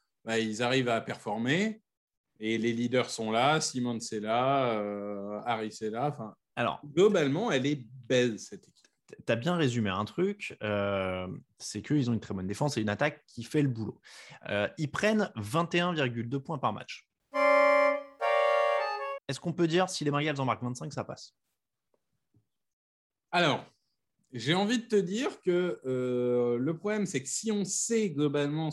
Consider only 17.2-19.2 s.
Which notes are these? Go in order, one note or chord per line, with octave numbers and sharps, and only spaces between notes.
C#4 D5 C6
A#4 C#5 D5 F5 G5
G#4 A5
C#5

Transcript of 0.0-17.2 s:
bah, ils arrivent à performer. Et les leaders sont là, Simon c'est là, euh, Harris est là. Enfin, Alors, globalement, elle est belle cette équipe. tu as bien résumé un truc, c'est qu'ils ont une très bonne défense et une attaque qui fait le boulot. Ils prennent 21,2 points par match.